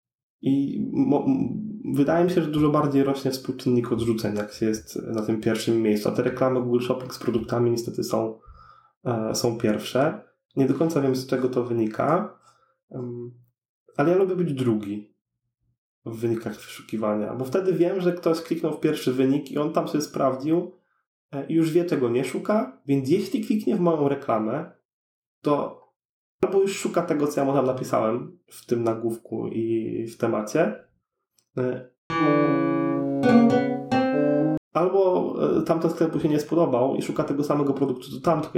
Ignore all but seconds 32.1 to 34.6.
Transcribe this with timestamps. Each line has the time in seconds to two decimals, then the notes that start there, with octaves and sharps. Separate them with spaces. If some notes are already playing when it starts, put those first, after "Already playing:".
Already playing: E3
32.19 D#3
32.24 D3
32.46 C#3
33.23 B3
33.29 A#3
33.50 B3
33.92 C4
34.13 D3
34.40 D#3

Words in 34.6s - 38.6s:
albo e, tamten sklepu się nie spodobał i szuka tego samego produktu, to tam, tylko